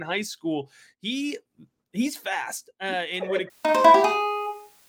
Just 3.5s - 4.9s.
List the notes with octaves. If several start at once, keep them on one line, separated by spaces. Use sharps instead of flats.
D#4
C5
E4
G4
G#4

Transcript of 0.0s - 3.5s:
high school. He he's fast. Uh, and when it